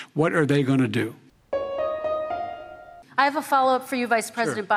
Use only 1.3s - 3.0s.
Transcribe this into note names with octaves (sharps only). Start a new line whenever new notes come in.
C#5
D#5
D#5
F5